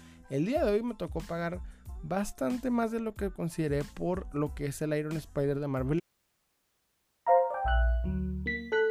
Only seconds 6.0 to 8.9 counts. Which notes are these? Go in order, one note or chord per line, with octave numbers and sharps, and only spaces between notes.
C5 F5 A#5
D5 G5
A#1 E5 F#6
D2 F#3
A#3 B6
A4 F#6 B6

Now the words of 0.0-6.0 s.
El día de hoy me tocó pagar bastante más de lo que consideré por lo que es el Iron Spider de Marvel